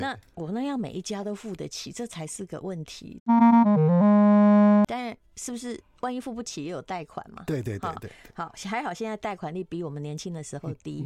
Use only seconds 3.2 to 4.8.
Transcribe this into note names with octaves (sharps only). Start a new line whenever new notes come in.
A#3
A#3
A#3
G#3
D#3
F3
G#3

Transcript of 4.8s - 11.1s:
但是不是万一付不起也有贷款嘛？对对对对。好，还好现在贷款率比我们年轻的时候低。